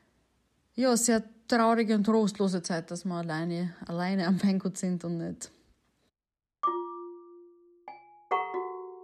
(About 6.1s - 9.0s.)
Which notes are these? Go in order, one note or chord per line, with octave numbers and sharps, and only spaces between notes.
F4 D6
G#5
G4 A4 A#4 F#5 A#5 C#6
F#4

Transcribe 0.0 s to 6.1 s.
ja, sehr traurige und trostlose Zeit, dass wir alleine, alleine am Weingut sind und nicht,